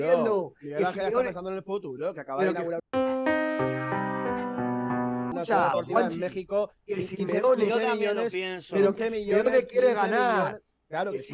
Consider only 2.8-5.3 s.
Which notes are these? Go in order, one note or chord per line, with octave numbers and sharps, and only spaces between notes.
C4
D#4
C3
G3
B3
B2
B2